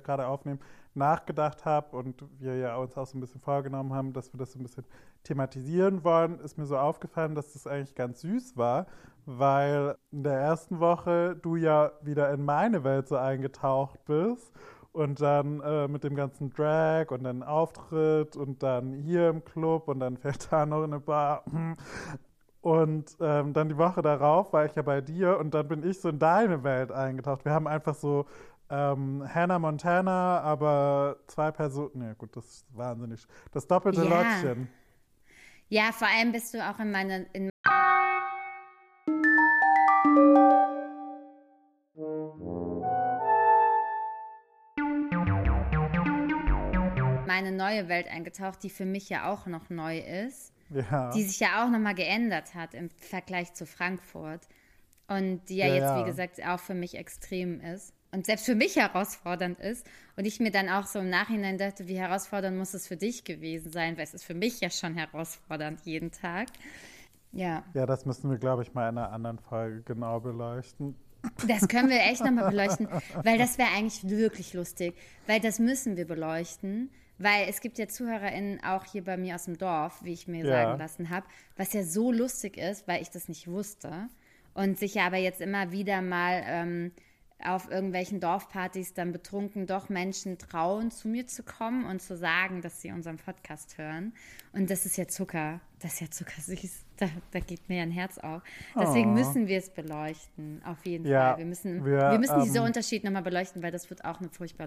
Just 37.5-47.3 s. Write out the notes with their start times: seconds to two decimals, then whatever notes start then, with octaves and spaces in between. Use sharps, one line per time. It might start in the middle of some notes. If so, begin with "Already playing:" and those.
37.66 F#4 G5 D#6 G6
39.08 D#4
39.24 A6
39.38 A#5
39.62 G5
39.76 B6
39.88 D6
40.05 D4
40.16 C#5
40.36 G5
40.50 D5
41.98 D#3
42.39 F2 G#2
42.81 B2 C4 F#5
43.20 G#4 A#4 E5 G#5 A5
44.78 D4
45.12 F3
45.27 G2
45.45 C2
45.72 D#3
45.94 F3
46.06 D4
46.29 D#4
46.47 G1
46.73 F#3
46.97 C3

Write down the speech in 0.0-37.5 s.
gerade aufnehmen, nachgedacht habe und wir ja uns auch so ein bisschen vorgenommen haben, dass wir das so ein bisschen thematisieren wollen, ist mir so aufgefallen, dass das eigentlich ganz süß war, weil in der ersten Woche du ja wieder in meine Welt so eingetaucht bist und dann äh, mit dem ganzen Drag und dann Auftritt und dann hier im Club und dann fährt da noch in eine Bar. Und ähm, dann die Woche darauf war ich ja bei dir und dann bin ich so in deine Welt eingetaucht. Wir haben einfach so ähm, Hannah Montana, aber zwei Personen. Nee, gut, das ist wahnsinnig. Das doppelte Ja. Lottchen. Ja, vor allem bist du auch in meine, in